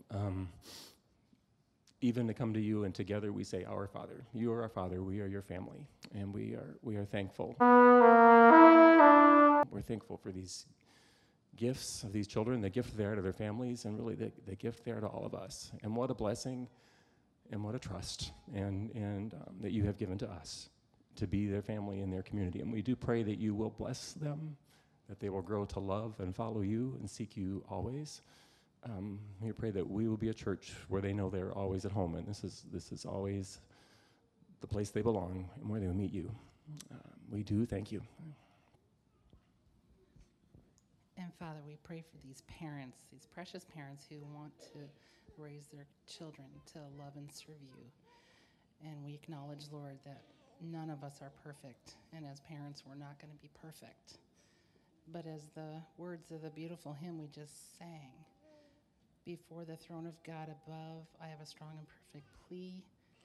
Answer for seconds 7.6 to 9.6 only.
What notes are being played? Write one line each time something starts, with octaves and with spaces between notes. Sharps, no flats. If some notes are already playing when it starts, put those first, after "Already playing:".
Already playing: B3
A#3
E4
D4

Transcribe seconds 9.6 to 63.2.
We're thankful for these gifts of these children, the gift there to their families, and really the, the gift there to all of us. And what a blessing and what a trust and, and um, that you have given to us to be their family and their community. And we do pray that you will bless them that they will grow to love and follow you and seek you always. Um, we pray that we will be a church where they know they're always at home, and this is this is always the place they belong and where they will meet you. Um, we do thank you. And Father, we pray for these parents, these precious parents who want to raise their children to love and serve you. And we acknowledge, Lord, that none of us are perfect, and as parents, we're not going to be perfect. But as the words of the beautiful hymn we just sang, before the throne of God above, I have a strong and perfect plea,